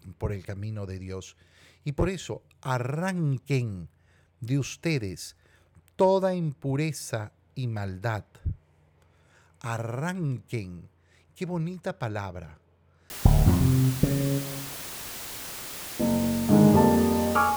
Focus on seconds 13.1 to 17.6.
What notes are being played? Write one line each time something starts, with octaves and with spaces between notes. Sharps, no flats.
D1
F2 G#2 D3 F3
C3
C#3
F#1
G#2 D3 D#3 G#3
F2 G3 A#3 A5
G#5 C#6 D6 E6 F6